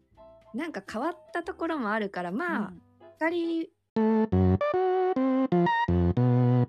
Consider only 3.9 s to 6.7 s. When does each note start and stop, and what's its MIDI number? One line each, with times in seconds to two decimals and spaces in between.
3.96 4.25 57
4.32 4.55 42
4.61 4.72 74
4.74 5.12 66
5.16 5.46 60
5.52 5.66 53
5.66 5.84 82
5.88 6.11 41
6.17 6.64 47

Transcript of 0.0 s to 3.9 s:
なんか変わったところもあるからまあ、二人